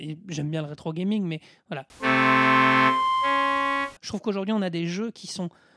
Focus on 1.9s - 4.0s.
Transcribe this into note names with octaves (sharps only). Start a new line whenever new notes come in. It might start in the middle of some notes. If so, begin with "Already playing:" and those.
C3 A3 C6
C#4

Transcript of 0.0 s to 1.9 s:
j'aime bien le rétro gaming, mais voilà.